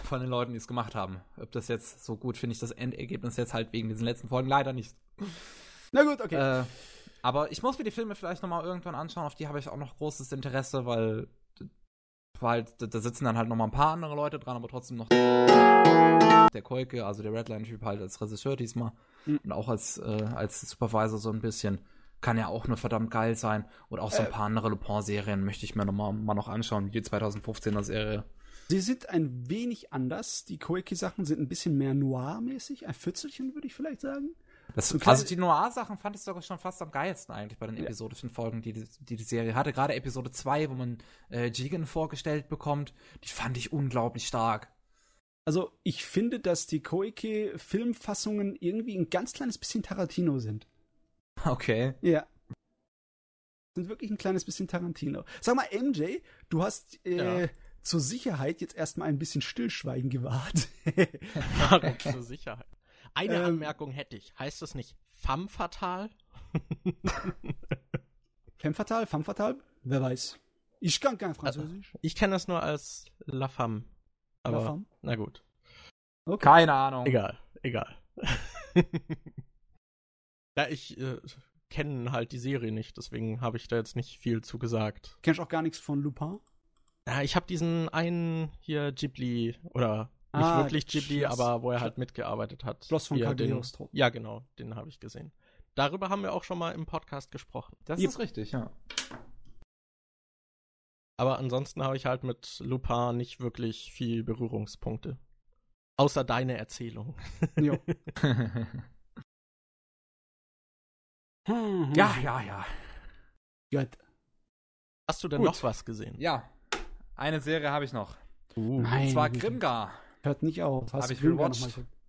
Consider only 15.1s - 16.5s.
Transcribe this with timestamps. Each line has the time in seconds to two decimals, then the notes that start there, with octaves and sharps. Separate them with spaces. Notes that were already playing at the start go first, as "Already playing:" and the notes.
15.11 B2 A#4
15.47 F#3 A#3 G#4
15.85 E3 G#4
16.21 A3 A4
16.30 A#4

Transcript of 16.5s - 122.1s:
der Koike, also der Redline-Typ halt als Regisseur diesmal mhm. und auch als, äh, als Supervisor so ein bisschen. Kann ja auch nur verdammt geil sein. Und auch so ein äh, paar andere Lupin-Serien möchte ich mir noch mal, noch anschauen, wie die 2015er Serie. Sie sind ein wenig anders. Die Koike-Sachen sind ein bisschen mehr noir-mäßig. Ein Fürzelchen, würde ich vielleicht sagen. Das, also die Noir-Sachen fand ich sogar schon fast am geilsten eigentlich bei den ja. episodischen Folgen, die, die die Serie hatte. Gerade Episode 2, wo man äh, Jigen vorgestellt bekommt, die fand ich unglaublich stark. Also ich finde, dass die Koike-Filmfassungen irgendwie ein ganz kleines bisschen Tarantino sind. Okay. Ja. Sind wirklich ein kleines bisschen Tarantino. Sag mal, MJ, du hast äh, ja. zur Sicherheit jetzt erstmal ein bisschen Stillschweigen gewahrt. Warum zur Sicherheit? Eine ähm, Anmerkung hätte ich. Heißt das nicht femme fatale? femme fatale, femme fatale? Wer weiß. Ich kann kein Französisch. Also, ich kenne das nur als la femme. Aber, la femme? na gut. Okay. Keine Ahnung. Egal, egal. Ja, ich äh, kenne halt die Serie nicht, deswegen habe ich da jetzt nicht viel zu gesagt. Kennst du auch gar nichts von Lupin? Ja, ich habe diesen einen hier Ghibli oder nicht ah, wirklich Ghibli, Schloss, aber wo er halt mitgearbeitet hat. Schloss von Cagliostro. Ja, genau, den habe ich gesehen. Darüber haben wir auch schon mal im Podcast gesprochen. Das ja. ist richtig, ja. Aber ansonsten habe ich halt mit Lupin nicht wirklich viel Berührungspunkte. Außer deine Erzählung. Jo. ja, ja, ja. Gut. Hast du denn Gut. noch was gesehen? Ja. Eine Serie habe ich noch. Uh, Und zwar Grimgar. Hört nicht auf. Hast Hab ich rewatcht.